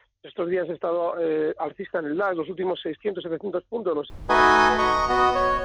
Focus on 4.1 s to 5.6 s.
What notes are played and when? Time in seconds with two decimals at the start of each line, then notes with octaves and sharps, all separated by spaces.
4.29 A3 D#4 F#4 B4 D#5 G#5
4.78 D#5 A#5 C#6
5.09 B3 F#4 D#5
5.35 C#5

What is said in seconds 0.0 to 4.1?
Estos días he estado eh, alcista en el DAX, los últimos 600, 700 puntos los